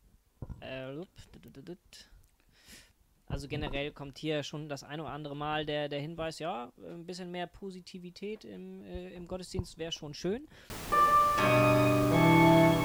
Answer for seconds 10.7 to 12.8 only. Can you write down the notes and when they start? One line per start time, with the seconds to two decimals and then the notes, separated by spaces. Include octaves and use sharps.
10.92 D5
11.38 G2 B2 D#6
12.11 E3 A5 C#6